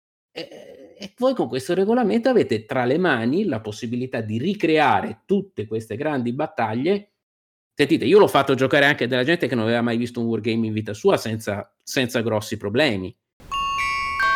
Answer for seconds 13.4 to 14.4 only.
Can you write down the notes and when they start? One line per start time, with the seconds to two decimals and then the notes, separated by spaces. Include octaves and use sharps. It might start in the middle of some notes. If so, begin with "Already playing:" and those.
13.52 C#6 F7
13.78 B6 C#7 D7
14.20 C#6 G6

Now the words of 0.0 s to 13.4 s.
eh, e voi con questo regolamento avete tra le mani la possibilità di ricreare tutte queste grandi battaglie. Sentite, io l'ho fatto giocare anche della gente che non aveva mai visto un wargame in vita sua senza, senza grossi problemi